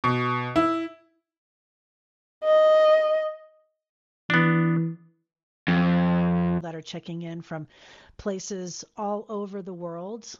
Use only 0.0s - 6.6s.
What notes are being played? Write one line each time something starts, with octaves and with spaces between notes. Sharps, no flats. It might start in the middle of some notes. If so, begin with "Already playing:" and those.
B2
E4
D#5
E3 B3 D4
F2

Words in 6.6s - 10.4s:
that are checking in from places all over the world,